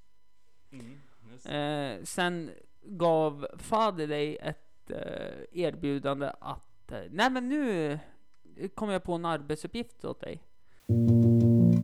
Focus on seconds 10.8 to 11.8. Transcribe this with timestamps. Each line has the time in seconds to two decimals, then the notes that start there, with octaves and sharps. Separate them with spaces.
10.89 A#2
11.07 A#2
11.23 A#2
11.41 A#2
11.58 F3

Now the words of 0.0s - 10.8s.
Mm. Eh, sen gav Fadi dig ett eh, erbjudande att eh, Nej men nu kommer jag på en arbetsuppgift åt dig.